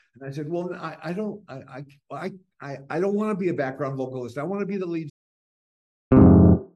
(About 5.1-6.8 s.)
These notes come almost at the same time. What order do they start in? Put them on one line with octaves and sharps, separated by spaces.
C3 G#2 F2